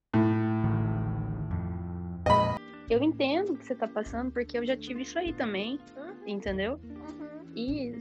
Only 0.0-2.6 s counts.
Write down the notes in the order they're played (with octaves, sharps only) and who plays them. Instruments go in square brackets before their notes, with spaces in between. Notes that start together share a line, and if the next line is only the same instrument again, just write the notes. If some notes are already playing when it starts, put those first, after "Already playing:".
[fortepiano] A2
[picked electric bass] D1 A1 D#3
F2
[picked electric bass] F2 A#2 G#3 [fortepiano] D#5 B5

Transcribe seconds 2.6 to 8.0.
Eu entendo o que você está passando, porque eu já tive isso aí também, uhum. entendeu? Uhum. E